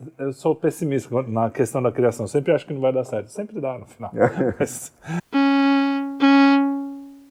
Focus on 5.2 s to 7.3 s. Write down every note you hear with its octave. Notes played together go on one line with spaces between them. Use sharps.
C#4
C#4